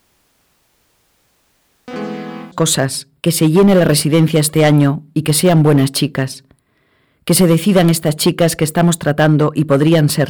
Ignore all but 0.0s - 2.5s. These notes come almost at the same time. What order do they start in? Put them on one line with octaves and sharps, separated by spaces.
B3 C4 E3 G#3 A3